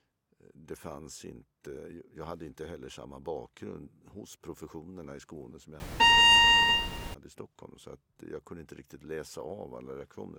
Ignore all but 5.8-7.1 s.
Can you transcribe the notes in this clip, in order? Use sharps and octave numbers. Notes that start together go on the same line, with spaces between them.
A#5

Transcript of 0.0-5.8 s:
det fanns inte, jag hade inte heller samma bakgrund hos professionerna i Skåne som jag